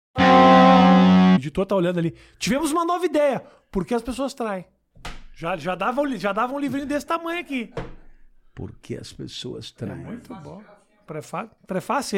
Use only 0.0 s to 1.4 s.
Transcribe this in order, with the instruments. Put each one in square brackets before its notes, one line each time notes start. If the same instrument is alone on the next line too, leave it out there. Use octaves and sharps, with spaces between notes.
[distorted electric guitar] F#2 [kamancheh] C4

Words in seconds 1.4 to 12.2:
editor tá olhando ali. Tivemos uma nova ideia. Por que as pessoas traem? Já, já, dava, um- já dava um livrinho desse tamanho aqui. Porque as pessoas traem. Muito bom. Prefácio, prefácio